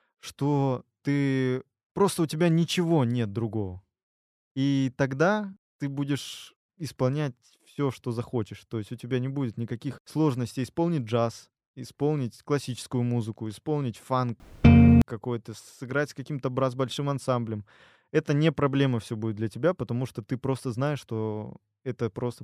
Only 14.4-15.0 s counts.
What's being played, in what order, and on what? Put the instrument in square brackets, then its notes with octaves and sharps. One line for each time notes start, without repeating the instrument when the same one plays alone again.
[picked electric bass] F2 C#3 A#3